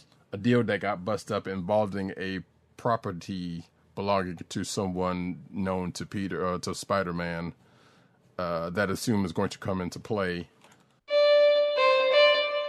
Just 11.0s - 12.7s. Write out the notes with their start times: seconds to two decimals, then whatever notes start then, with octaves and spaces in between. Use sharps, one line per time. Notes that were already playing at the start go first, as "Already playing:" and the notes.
11.09 D5
11.77 C5
12.12 D5